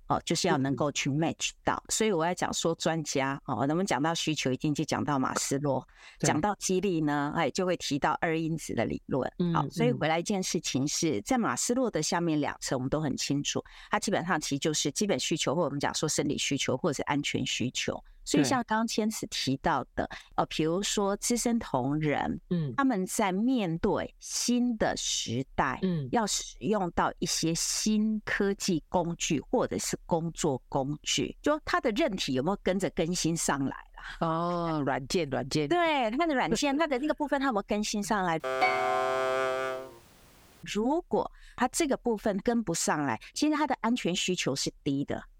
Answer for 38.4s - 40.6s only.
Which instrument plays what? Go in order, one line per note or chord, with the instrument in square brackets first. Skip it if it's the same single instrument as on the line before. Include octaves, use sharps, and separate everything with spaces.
[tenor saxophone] C3
[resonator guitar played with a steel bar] A#2 C5 F#5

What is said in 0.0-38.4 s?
哦，就是要能够去 match 到，嗯、所以我要讲说专家哦，那么讲到需求，一定就讲到马斯洛，讲到激励呢，哎，就会提到二因子的理论。嗯，好，所以回来一件事情是在马斯洛的下面两层，我们都很清楚，它基本上其实就是基本需求，或者我们讲说生理需求，或者是安全需求。所以像刚刚千慈提到的，呃，比如说资深同仁，嗯，他们在面对新的时代，嗯，要使用到一些新科技工具或者是工作工具，就他的韧体有没有跟着更新上来了？哦， 软件，软件，对，他的软件，他的那个部分他有没有更新上来？